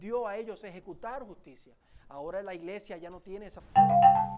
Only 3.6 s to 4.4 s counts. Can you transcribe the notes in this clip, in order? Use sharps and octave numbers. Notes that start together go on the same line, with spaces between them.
C3 G3 G5
F5
G5
A5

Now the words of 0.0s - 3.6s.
dio a ellos ejecutar justicia. Ahora la iglesia ya no tiene esa